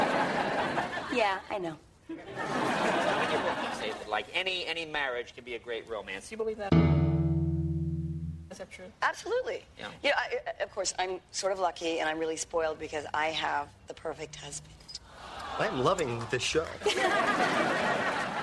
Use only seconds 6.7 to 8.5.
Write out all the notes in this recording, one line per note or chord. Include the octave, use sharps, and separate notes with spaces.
E2 D3